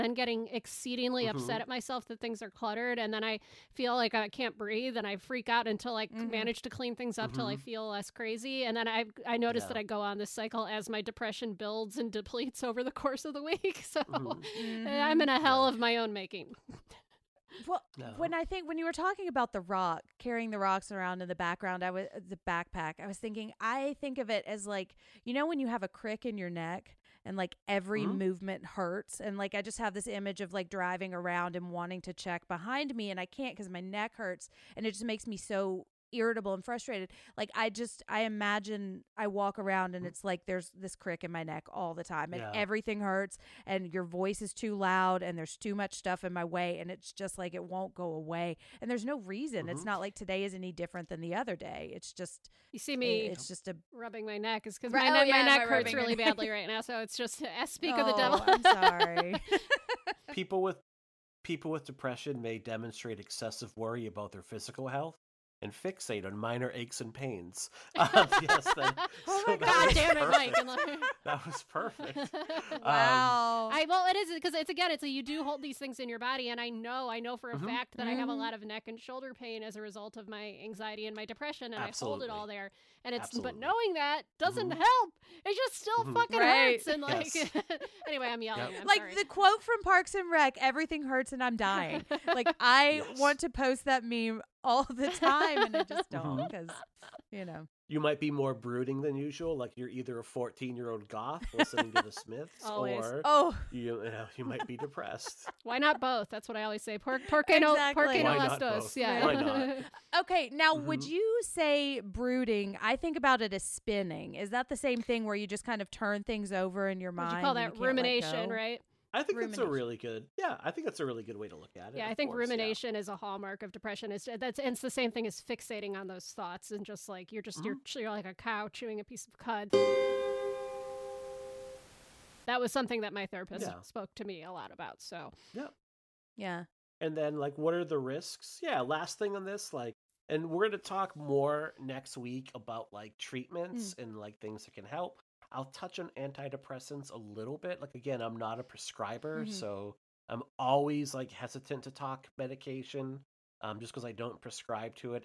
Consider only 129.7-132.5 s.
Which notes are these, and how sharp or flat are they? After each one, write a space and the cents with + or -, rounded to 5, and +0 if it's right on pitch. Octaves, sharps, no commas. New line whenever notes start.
G4 +40 C5 +0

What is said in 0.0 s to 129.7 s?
then getting exceedingly upset Mhm. at myself that things are cluttered. And then I feel like I can't breathe and I freak out until I manage to clean things up till I feel less crazy. And then I I notice Yeah. that I go on this cycle as my depression builds and depletes over the course of the week. So Mhm. I'm in a hell of my own making. Well, No. when I think when you were talking about the rock carrying the rocks around in the background, I was the backpack. I was thinking, I think of it as like you know when you have a crick in your neck and like every Mhm. movement hurts, and like I just have this image of like driving around and wanting to check behind me, and I can't because my neck hurts, and it just makes me so irritable and frustrated. Like I just I imagine I walk around and it's like there's this crick in my neck all the time and Yeah. everything hurts and your voice is too loud and there's too much stuff in my way and it's just like it won't go away. And there's no reason. It's Mhm. not like today is any different than the other day. It's just You see it- me it's just a rubbing my neck is because Right- my, oh, ne- yeah, my by neck hurts really neck. badly right now. So it's just I speak of the devil. Oh, I'm sorry. people with people with depression may demonstrate excessive worry about their physical health and fixate on minor aches and pains. Uh, yes, then, oh so my that god was damn it mike perfect. that was perfect. Um, Wow. I well, it is because it's again, it's a, you do hold these things in your body, and I know, I know for a Mhm. fact that I have a Mhm. lot of neck and shoulder pain as a result of my anxiety and my depression, and I hold it all there. And it's but knowing that doesn't Mhm. help. It just still Mhm. fucking Right. hurts, and like Yes. anyway, I'm yelling. I'm like sorry. the quote from Parks and Rec, everything hurts and I'm dying. Like I Yes. want to post that meme all the time and I just don't Mhm. because you know. you might be more brooding than usual. Like you're either a 14 year old goth listening to the Smiths, Always. or Oh, you, you know you might be depressed. Why not both? That's what I always say. Por- porque no, Exactly. porque no Why las dos. Yeah. Why not? okay. Now, would Mhm. you say brooding? I think about it as spinning. Is that the same thing where you just kind of turn things over in your mind? Would you call that can't rumination, right? I think that's a really good. Yeah, I think that's a really good way to look at it. Yeah, I think course, yeah. rumination is a hallmark of depression. It's that's and it's the same thing as fixating on those thoughts and just like you're just you're, Mm-hmm. you're like a cow chewing a piece of cud.